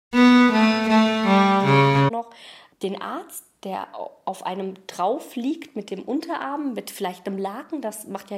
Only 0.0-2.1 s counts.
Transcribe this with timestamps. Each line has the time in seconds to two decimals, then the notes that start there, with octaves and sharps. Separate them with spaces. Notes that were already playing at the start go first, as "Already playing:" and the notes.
0.14 B3
0.52 A3
0.89 A3
1.27 G3
1.64 C#3